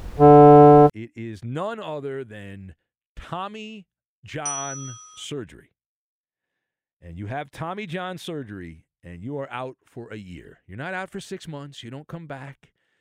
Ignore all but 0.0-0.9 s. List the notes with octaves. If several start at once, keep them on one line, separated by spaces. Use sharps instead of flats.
D3